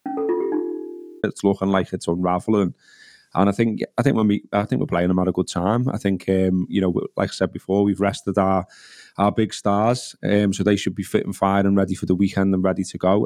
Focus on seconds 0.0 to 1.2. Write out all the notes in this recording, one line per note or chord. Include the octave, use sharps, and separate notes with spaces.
C#4
A4
F4
G4
D#4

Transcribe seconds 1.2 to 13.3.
It's looking like it's unraveling. And I think I think when we I think we're playing them at a good time. I think um, you know, like I said before, we've rested our our big stars, um, so they should be fit and fired and ready for the weekend and ready to go.